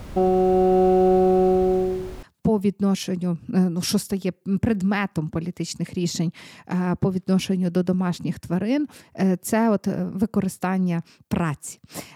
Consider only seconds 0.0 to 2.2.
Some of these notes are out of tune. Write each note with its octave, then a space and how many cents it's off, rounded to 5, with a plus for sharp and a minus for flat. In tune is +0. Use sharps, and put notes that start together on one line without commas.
F#3 +5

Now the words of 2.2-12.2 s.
по відношенню, е, ну що стає предметом політичних рішень е, по відношенню до домашніх тварин, це от використання праці,